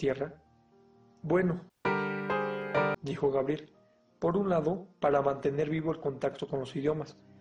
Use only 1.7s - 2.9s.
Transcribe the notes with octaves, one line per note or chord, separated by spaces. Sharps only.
D3 G3 G4 A#4
G#4 C5
D3 G3 A#4 D5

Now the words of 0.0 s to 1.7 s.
tierra. Bueno,